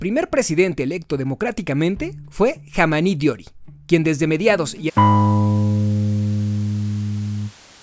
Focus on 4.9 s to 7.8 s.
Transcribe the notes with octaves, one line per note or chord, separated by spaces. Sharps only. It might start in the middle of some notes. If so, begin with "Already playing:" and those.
G#2 B5